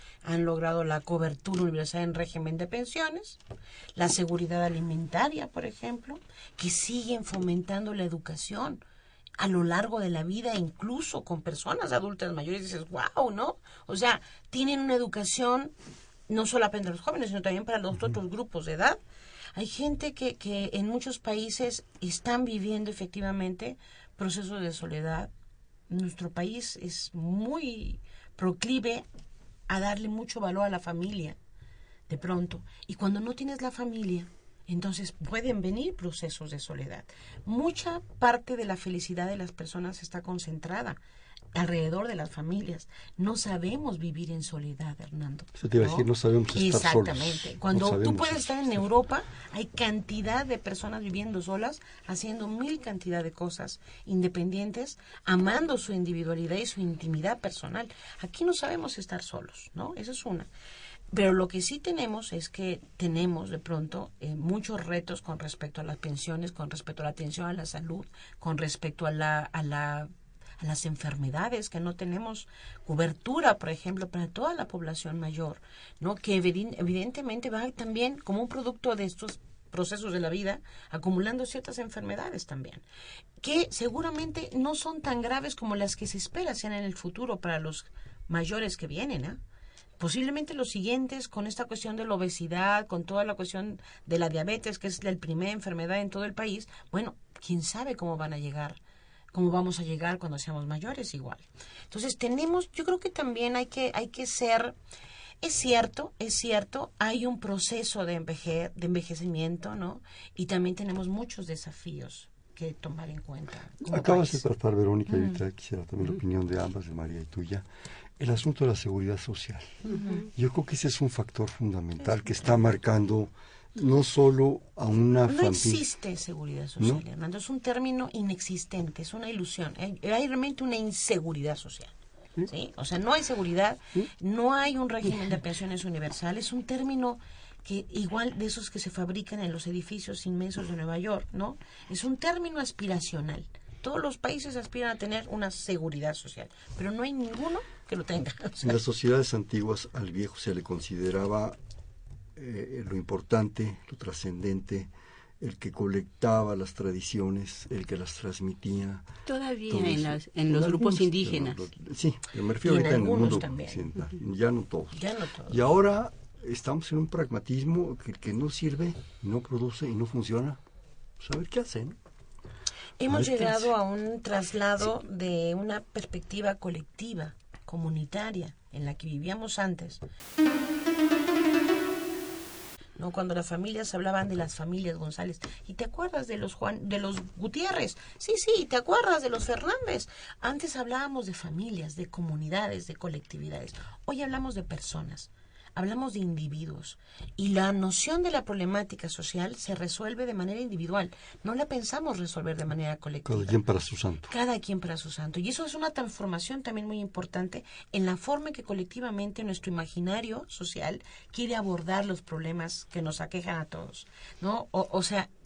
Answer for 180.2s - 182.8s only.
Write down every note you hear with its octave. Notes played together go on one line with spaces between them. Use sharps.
D#4
C4 D4
E4
D#4
D4 E4
F4
E4
D#4
D4 E4
E4 F#4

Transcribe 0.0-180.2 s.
han logrado la cobertura universal en régimen de pensiones, la seguridad alimentaria, por ejemplo, que siguen fomentando la educación a lo largo de la vida, incluso con personas adultas mayores, dices, wow, ¿no? O sea, tienen una educación no solo para los jóvenes, sino también para los otros grupos de edad. Hay gente que, que en muchos países están viviendo efectivamente procesos de soledad, nuestro país es muy proclive a darle mucho valor a la familia, de pronto. Y cuando no tienes la familia, entonces pueden venir procesos de soledad. Mucha parte de la felicidad de las personas está concentrada alrededor de las familias. No sabemos vivir en soledad, Hernando. Eso te iba a decir, no sabemos estar solos. Exactamente. Cuando tú puedes estar en Europa, hay cantidad de personas viviendo solas, haciendo mil cantidad de cosas independientes, amando su individualidad y su intimidad personal. Aquí no sabemos estar solos, ¿no? Esa es una. Pero lo que sí tenemos es que tenemos de pronto eh, muchos retos con respecto a las pensiones, con respecto a la atención a la salud, con respecto a la, a la a las enfermedades, que no tenemos cobertura, por ejemplo, para toda la población mayor, ¿no? Que evidentemente va también como un producto de estos procesos de la vida, acumulando ciertas enfermedades también, que seguramente no son tan graves como las que se espera sean en el futuro para los mayores que vienen, ¿eh? posiblemente los siguientes con esta cuestión de la obesidad, con toda la cuestión de la diabetes, que es la primera enfermedad en todo el país, bueno, quién sabe cómo van a llegar cómo vamos a llegar cuando seamos mayores igual. Entonces tenemos, yo creo que también hay que, hay que ser, es cierto, es cierto, hay un proceso de, enveje, de envejecimiento, ¿no? Y también tenemos muchos desafíos que tomar en cuenta. Acabas de tratar, Verónica, y ahorita quisiera también la opinión de ambas, de María y tuya, el asunto de la seguridad social. Yo creo que ese es un factor fundamental que está marcando no solo a una no existe seguridad social, Hernando, es un término inexistente, es una ilusión. Hay, realmente una inseguridad social. ¿sí? O sea, no hay seguridad, no hay un régimen de pensiones universal, es un término que igual de esos que se fabrican en los edificios inmensos de Nueva York, ¿no? Es un término aspiracional. Todos los países aspiran a tener una seguridad social, pero no hay ninguno que lo tenga. En las sociedades antiguas al viejo se le consideraba eh, lo importante, lo trascendente, el que colectaba las tradiciones, el que las transmitía. Todavía en, en los grupos indígenas. sí, me refiero ahorita en, el mundo occidental, ya no todos. Y ahora estamos en un pragmatismo que, que no sirve, no produce y no funciona. Pues a ver qué hacen. Hemos llegado a un traslado de una perspectiva colectiva, comunitaria en la que vivíamos antes,